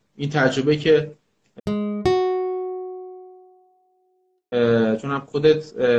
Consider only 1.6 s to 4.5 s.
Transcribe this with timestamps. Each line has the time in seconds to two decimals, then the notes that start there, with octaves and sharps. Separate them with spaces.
1.67 G#3
2.06 F#4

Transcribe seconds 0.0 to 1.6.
این تجربه که